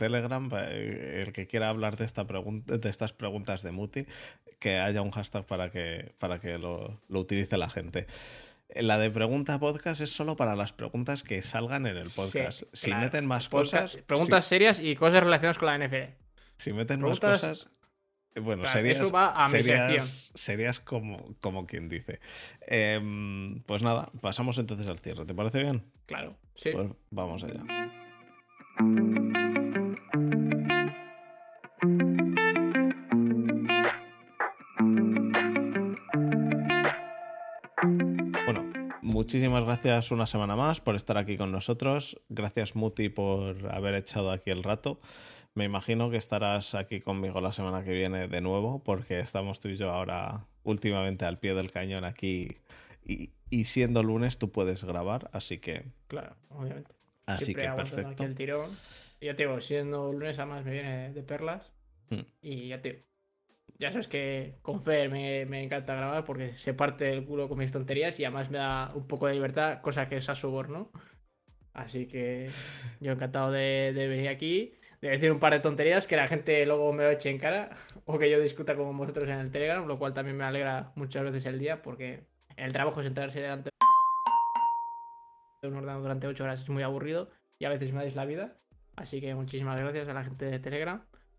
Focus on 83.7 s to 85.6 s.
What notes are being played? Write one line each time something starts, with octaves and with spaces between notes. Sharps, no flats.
C6
A#5
A#5